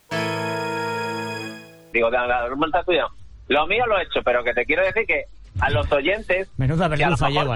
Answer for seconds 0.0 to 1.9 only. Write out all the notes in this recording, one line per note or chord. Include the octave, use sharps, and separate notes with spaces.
A2 E3 E4 A4 A#4 G#6 D#7